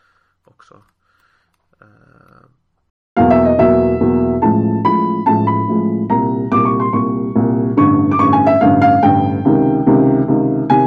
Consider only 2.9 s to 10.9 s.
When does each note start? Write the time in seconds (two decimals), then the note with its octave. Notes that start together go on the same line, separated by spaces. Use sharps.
3.17 E2 B2 F#3 A#3 F5
3.30 E5
3.45 D#5
3.58 E2 B2 F#3 A#3 E5
4.00 E2 B2 F#3 A#3
4.42 A1 A2 F3 G#3 A5
4.84 A1 A2 F3 G#3 B5
5.26 A1 A2 F3 G#3 A5
5.47 B5
5.68 A1 A2 F3 G#3
6.10 C2 A#2 G3 A#5
6.52 C2 A#2 G3 D6
6.65 C#6
6.80 C6
6.93 C2 A#2 G3 C#6
7.35 C2 A#2 G3
7.77 A1 G2 D3 C#6
8.11 D6
8.19 A1 G2 D3 C#6
8.33 G#5
8.47 E5
8.61 A1 G2 D3 F5
8.82 F5
9.03 A1 G2 D3 G5
9.45 C#2 C3 D#3
9.86 C#2 C3 D#3
10.28 C#2 C3 D#3
10.70 C3 D#3 G#5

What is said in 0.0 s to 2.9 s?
också.